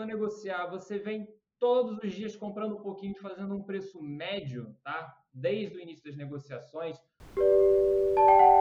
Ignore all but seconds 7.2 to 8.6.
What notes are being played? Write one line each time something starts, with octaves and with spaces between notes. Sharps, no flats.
G4 B4 D5
G4 D5 A5
G5
F#5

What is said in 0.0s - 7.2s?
negociar, você vem todos os dias comprando um pouquinho, fazendo um preço médio, tá? Desde o início das negociações,